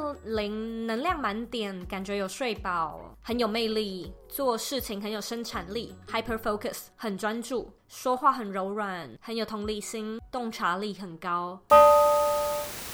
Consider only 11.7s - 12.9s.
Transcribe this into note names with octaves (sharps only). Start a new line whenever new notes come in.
D5 A5 D#6